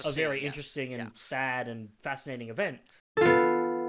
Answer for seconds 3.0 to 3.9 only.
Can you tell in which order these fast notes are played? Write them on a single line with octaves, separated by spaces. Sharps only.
A4 F4 B3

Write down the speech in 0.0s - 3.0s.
see it, very yes. interesting and Yeah. sad and fascinating event.